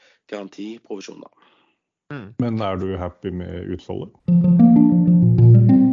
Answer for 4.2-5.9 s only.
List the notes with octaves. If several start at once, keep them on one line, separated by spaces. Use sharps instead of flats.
F3
F3
A#3
D4
F3
F3
A#2
A#2
G3
C4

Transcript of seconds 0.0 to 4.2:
garantiprovisjon, da. Mm. Men er du happy med utfallet?